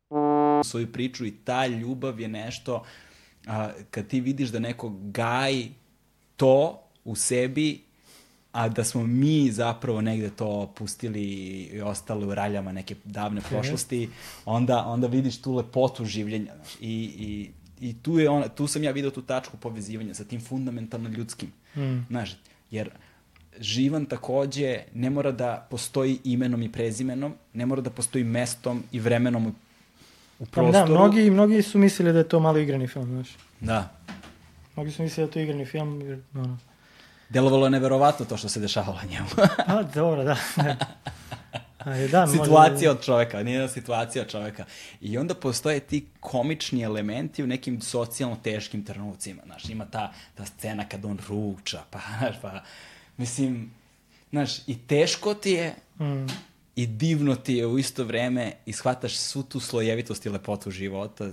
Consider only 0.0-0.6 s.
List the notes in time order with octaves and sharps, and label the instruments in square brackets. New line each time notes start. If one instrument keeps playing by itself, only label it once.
[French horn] D3